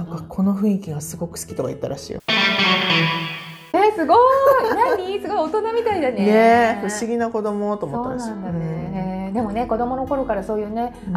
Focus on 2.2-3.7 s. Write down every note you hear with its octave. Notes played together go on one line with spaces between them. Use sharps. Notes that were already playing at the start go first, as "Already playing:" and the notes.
A3
G3
G3
F#3
E3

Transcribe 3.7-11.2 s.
えすごい。何？すごい大人みたいだね。ねえ不思議な子供と思った。らしい。なんだね、でもね子供の頃からそういうね、うん。